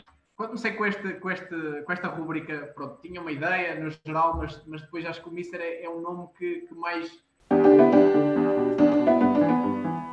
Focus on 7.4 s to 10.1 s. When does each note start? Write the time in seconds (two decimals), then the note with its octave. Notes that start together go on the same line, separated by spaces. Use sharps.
7.51 E2 D4 G4
7.64 D4 G4
7.71 D3
7.79 B3 E4
7.92 E2 D4 G4
8.14 D3
8.36 E2
8.57 B2
8.78 E2 D4
8.92 D4
8.99 B2
9.07 B3 E4
9.21 G2 B3
9.35 D4
9.41 E3
9.49 B3
9.63 G2
9.84 E3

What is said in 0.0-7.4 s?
quando comecei com, este, com, este, com esta rubrica, pronto, tinha uma ideia no geral, mas, mas depois acho que o Mister é, é um nome que, que, mais